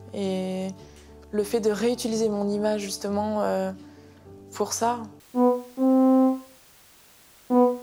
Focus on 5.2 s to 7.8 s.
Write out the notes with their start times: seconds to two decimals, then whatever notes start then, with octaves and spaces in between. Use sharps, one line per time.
5.35 B3
5.78 C4
7.50 B3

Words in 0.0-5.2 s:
Et le fait de réutiliser mon image justement euh, pour ça,